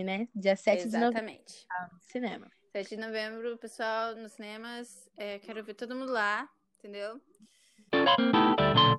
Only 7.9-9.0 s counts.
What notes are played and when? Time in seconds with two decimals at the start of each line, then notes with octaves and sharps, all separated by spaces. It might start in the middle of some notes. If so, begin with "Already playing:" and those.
7.93 C#4 F4 A4 D5
8.06 C#5 F5 B5 C6
8.18 A#3 C4
8.33 A3 B3 D#4 E4 G4 A4
8.58 D2 G3 E4 A4 D5
8.74 B1 A#2 D3 D4 A4 C6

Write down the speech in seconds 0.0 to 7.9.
né? Dia 7 de novembro Exatamente. no cinema. 7 de novembro, pessoal, nos cinemas. É, quero ver todo mundo lá, entendeu?